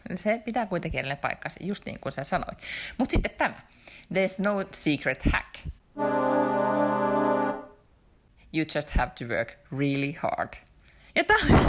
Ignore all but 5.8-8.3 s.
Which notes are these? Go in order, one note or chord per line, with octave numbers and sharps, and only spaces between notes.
C3 G#3 D4